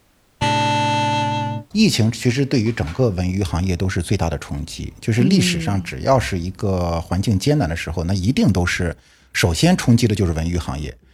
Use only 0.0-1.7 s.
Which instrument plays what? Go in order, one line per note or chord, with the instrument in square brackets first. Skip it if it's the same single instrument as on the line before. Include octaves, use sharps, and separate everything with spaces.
[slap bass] A2 C3 [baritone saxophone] D4